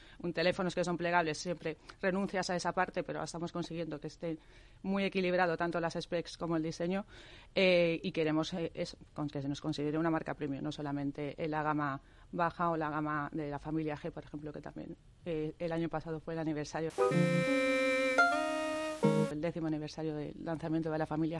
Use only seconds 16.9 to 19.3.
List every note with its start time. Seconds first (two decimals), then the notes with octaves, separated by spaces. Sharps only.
16.98 B2 G4 B4 D#6
17.11 D3 F3 C4
17.47 C#4
18.18 F5
18.32 D#4
19.03 D#3 G#3 C#4 A#4